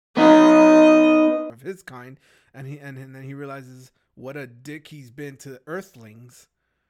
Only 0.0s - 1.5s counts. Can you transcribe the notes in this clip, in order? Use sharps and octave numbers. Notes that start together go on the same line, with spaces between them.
B3 D#4 D#5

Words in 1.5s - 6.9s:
of his kind, and he and, and then he realizes what a dick he's been to Earthlings.